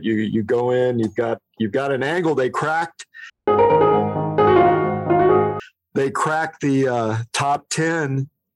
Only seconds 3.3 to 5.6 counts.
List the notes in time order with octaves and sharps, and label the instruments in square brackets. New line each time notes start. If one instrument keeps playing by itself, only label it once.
[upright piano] G#2 G#4
A#4
D#3 A#4
G#4
G#2
D#3
G#2 G#4
F#4
F4
D#3 F#4
G#2
D#3 F4
F#4
G#2 G#4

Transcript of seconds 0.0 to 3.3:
You you go in, you've got you've got an angle they cracked